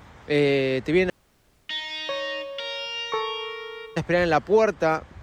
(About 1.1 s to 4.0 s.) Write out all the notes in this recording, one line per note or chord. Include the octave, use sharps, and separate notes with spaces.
D#4
C#5
A#4
A4 C#6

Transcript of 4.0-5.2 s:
a esperar en la puerta